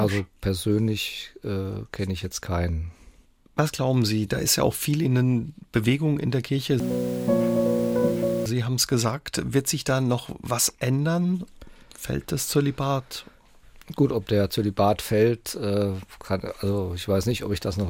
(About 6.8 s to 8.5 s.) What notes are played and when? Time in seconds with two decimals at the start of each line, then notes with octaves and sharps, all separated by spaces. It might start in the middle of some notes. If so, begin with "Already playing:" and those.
Already playing: B2 F#3
6.90 B4
7.27 A#2 F3 C#5
7.56 C#5
7.66 B4
7.96 B4
8.03 A#2 F3 C#5
8.22 C#5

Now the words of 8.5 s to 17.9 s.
Sie haben es gesagt. Wird sich da noch was ändern? Fällt das Zölibat? Gut, ob der Zölibat fällt, äh, kann, also ich weiß nicht, ob ich das noch